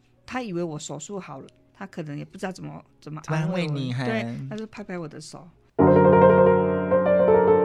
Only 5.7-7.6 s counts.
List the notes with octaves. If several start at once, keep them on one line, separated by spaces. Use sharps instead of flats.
F#2 D3 F#3 A#4
C5
A#4
C5
A#4
C5
A#4
C5
A#4
C5
D5
C5
A4
A#4
A4